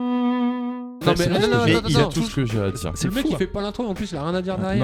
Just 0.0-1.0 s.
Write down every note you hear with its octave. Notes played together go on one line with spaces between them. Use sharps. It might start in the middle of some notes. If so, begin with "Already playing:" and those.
Already playing: B3